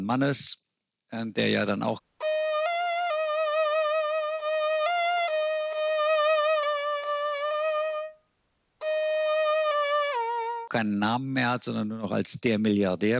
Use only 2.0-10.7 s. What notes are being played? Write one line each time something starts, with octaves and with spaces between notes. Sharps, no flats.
D#5
F5
D#5
D#5
F5
D#5
D#5
D5
D5
D#5
D#5
D5
A#4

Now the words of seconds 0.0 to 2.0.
Mannes, äh, der ja dann auch